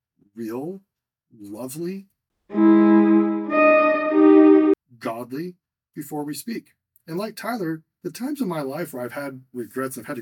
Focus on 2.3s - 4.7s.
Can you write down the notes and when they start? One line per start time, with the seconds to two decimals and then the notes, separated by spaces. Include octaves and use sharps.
2.52 G#3 E4
3.48 D4 D#5
4.09 D#4 G4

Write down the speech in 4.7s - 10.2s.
godly before we speak. And like Tyler, the times in my life where I've had regrets, I've had to